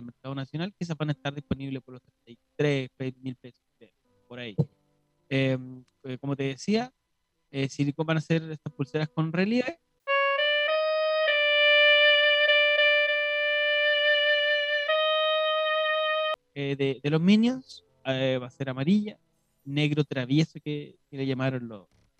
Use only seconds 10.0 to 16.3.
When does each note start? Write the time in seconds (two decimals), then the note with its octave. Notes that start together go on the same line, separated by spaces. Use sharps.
10.08 C#5
10.38 D5
10.68 D#5
11.28 D5
12.48 D5
12.78 D5
13.08 D5
14.89 D#5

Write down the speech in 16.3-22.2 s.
eh, de, de los Minions, eh, va a ser amarilla, negro travieso que, que le llamaron los,